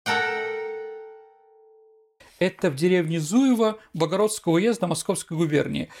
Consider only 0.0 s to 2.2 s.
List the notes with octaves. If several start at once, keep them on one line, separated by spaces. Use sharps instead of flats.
A4 A#4 F#5 G5